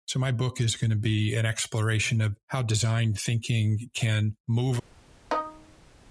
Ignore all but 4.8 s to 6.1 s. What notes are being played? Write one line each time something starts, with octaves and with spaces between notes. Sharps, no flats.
D#4 D#5